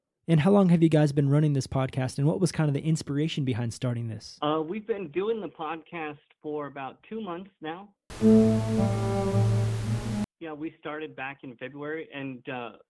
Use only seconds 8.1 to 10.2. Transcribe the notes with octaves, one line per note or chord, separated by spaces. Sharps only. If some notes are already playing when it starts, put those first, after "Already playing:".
A2 A3
A2 G3
A2
A#2 G#3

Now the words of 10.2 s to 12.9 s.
Yeah, we started back in February, and uh,